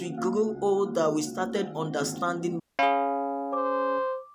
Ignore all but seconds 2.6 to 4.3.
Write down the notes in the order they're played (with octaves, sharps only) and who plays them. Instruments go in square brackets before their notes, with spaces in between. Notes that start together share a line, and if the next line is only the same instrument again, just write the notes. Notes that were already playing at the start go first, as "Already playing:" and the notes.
[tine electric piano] C#4 G#4 [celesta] F5 B5
[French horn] C5 [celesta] D6